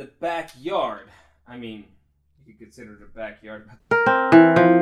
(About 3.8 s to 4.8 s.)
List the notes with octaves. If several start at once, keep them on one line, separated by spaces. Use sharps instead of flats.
A#4
C4
E3
F3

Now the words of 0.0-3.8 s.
the backyard. I mean, you could consider it a backyard about